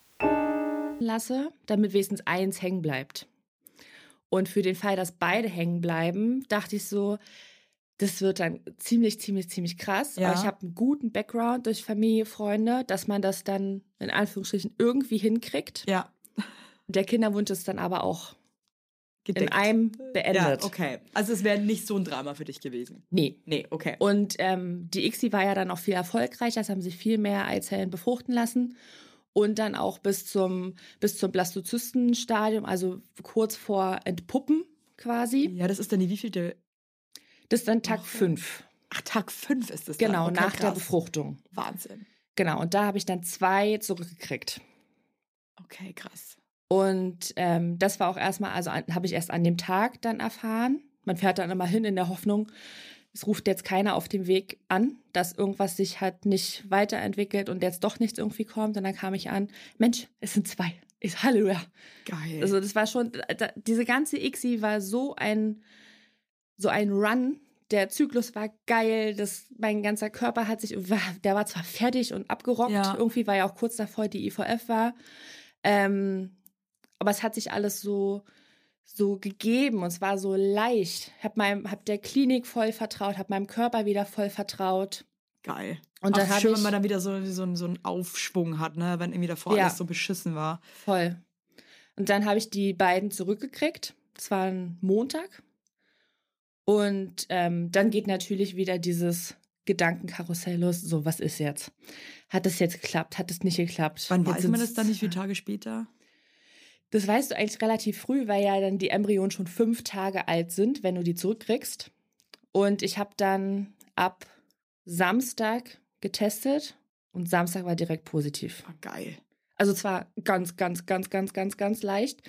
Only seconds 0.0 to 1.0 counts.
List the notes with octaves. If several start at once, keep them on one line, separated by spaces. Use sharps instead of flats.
D4 D#4 G#4 A5 E7